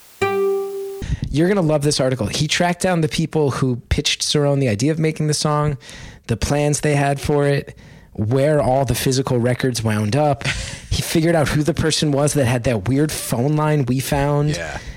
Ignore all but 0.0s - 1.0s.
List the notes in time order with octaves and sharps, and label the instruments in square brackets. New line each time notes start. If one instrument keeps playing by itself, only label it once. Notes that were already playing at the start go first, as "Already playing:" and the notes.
[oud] G4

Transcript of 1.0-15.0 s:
You're going to love this article. He tracked down the people who pitched Cerrone the idea of making the song, the plans they had for it, where all the physical records wound up. He figured out who the person was that had that weird phone line we found Yeah.